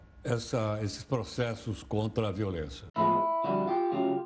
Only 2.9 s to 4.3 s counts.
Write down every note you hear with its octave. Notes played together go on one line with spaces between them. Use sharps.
A2 F3 G#3 B3 E4
F2 D3 G3 E4 F#4
F4 G4
C#3 F#3 A3 F4 G4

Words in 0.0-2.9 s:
essa, esses processos contra a violência?